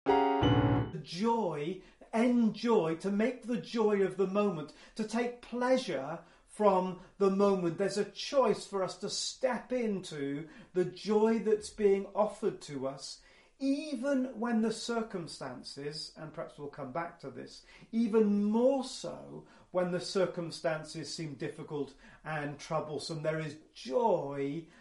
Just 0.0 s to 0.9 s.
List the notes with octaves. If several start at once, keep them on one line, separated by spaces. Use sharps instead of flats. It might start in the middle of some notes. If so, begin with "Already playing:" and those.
C#4 G4 G#4 F5 F#5 A#5
D1 B1 D3 B3 C#4 F#7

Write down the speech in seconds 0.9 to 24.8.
joy, enjoy, to make the joy of the moment, to take pleasure from the moment. There's a choice for us to step into the joy that's being offered to us, even when the circumstances, and perhaps we'll come back to this, even more so when the circumstances seem difficult and troublesome. There is joy